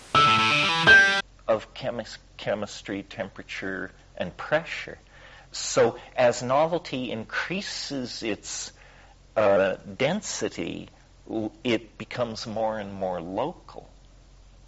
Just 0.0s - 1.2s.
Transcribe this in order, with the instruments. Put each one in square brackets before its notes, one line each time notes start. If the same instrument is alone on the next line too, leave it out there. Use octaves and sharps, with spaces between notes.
[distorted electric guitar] D3 [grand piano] E6
[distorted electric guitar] A2
A2
D3
G3
E3
[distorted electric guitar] G3 [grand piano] G6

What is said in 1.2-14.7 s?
of chemis- chemistry, temperature, and pressure So as novelty increases its uh, density, it becomes more and more local.